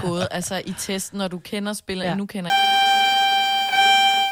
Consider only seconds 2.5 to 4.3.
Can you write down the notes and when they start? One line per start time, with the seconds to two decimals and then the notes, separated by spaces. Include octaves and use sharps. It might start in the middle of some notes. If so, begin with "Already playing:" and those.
Already playing: G5
3.71 G5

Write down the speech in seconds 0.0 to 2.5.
gået. Altså, i testen, når du kender spillere... Ja. Nu kender